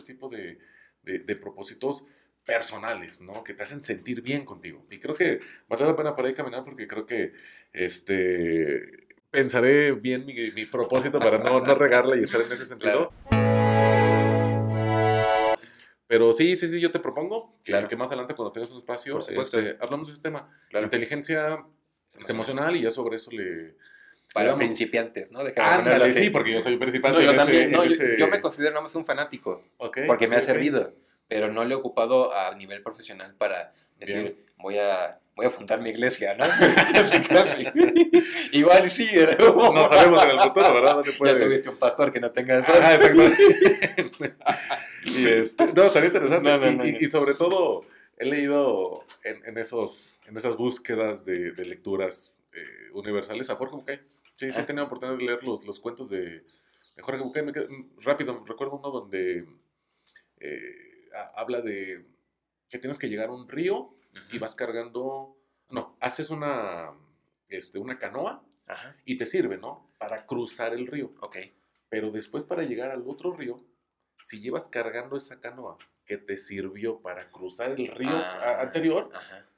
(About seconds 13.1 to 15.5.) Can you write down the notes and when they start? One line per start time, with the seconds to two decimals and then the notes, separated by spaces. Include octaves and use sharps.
13.32 A2 A3 C#4 E4 G#4 B4
14.72 E4 A4 C#5 F#5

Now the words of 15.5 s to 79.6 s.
Claro. Pero sí, sí, sí, yo te propongo que, Claro. que más adelante cuando tengas un espacio, este, hablamos de ese tema. Claro. Inteligencia este, emocional y ya sobre eso le... Para digamos- principiantes, ¿no? Ándale, sí, porque yo soy principal No, yo en ese- también. No, en yo, ese- yo me considero nada más un fanático. Ok, Porque me ha ok. Pero no lo he ocupado a nivel profesional para decir, Bien. voy a, voy a fundar mi iglesia, ¿no? Casi, casi. Igual sí. ¿eh? No sabemos en el futuro, ¿verdad? ¿Dónde Ya puede- tuviste un pastor que no tenga eso. Ah, exacto. y este, no, estaría interesante. No, no, y, no, y- no. y sobre todo, he leído en, en esos, en esas búsquedas de, de lecturas eh, universales a Jorge Bucay. Sí, sí, he Ah. tenido oportunidad de leer los, los cuentos de, de Jorge Bucay. Me quedo- mm, rápido, recuerdo uno donde eh, ha- habla de que tienes que llegar a un río y vas cargando. No, haces una, este, una canoa Ajá, y te sirve, ¿no? Para cruzar el río. ok. Pero después para llegar al otro río, si llevas cargando esa canoa que te sirvió para cruzar el río Ah, anterior, Ajá,